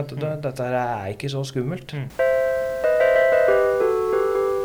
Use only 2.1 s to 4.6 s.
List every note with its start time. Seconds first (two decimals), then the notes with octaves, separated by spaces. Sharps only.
2.19 C5 E5
2.84 B4 D#5
3.00 C5 E5
3.16 C5 E5
3.32 B4 D#5
3.48 G4 B4
3.80 F#4 A4
4.09 A4
4.13 G4 B4
4.35 G4 B4